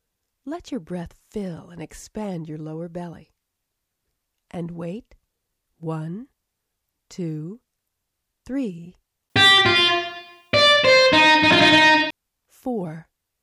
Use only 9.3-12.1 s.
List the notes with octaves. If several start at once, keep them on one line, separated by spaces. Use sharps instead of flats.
G4
F4
D5
C5
D#4
D#4
F4
D#4
D#4